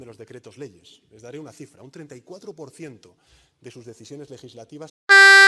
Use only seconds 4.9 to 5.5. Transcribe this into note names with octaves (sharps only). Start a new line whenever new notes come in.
G4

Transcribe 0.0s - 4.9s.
de los decretos leyes. Les daré una cifra. Un 34% de sus decisiones legislativas